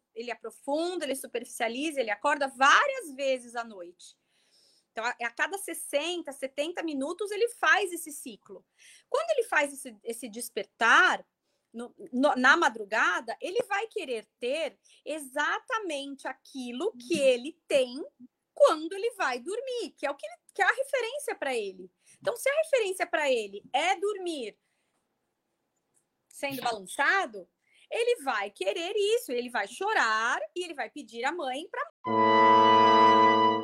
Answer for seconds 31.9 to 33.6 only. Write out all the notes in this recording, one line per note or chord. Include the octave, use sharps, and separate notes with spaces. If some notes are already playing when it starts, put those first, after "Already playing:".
A2 A#3 B5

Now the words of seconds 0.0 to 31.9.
ele aprofunda, ele superficializa, ele acorda várias vezes à noite. Então, a, a cada 60, 70 minutos, ele faz esse ciclo. Quando ele faz esse, esse despertar, no, no, na madrugada, ele vai querer ter exatamente aquilo que ele tem quando ele vai dormir, que é o que, que é a referência para ele. Então, se a referência para ele é dormir sendo balançado, ele vai querer isso, ele vai chorar e ele vai pedir à mãe para a